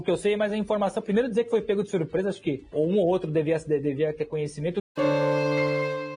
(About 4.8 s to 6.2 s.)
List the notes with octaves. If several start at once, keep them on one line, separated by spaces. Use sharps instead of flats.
D3 D4 C5 C#5
C7